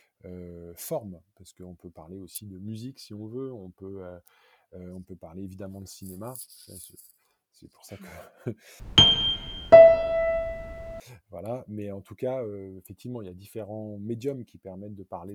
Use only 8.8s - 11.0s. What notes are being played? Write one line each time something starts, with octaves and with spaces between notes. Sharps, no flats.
G7
E5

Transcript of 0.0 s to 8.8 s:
formes, parce qu'on peut parler aussi de musique si on veut, on peut, on peut parler évidemment de cinéma. C'est pour ça que